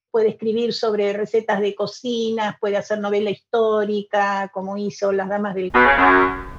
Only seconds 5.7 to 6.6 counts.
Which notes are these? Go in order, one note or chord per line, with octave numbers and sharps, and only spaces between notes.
B2
C#3
F#2